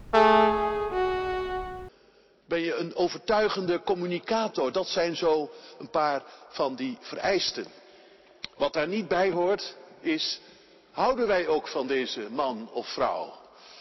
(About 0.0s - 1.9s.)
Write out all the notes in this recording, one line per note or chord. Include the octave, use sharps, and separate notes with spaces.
A3 G#4
F#4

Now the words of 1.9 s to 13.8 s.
Ben je een overtuigende communicator? Dat zijn zo een paar van die vereisten. Wat daar niet bij hoort is, houden wij ook van deze man of vrouw?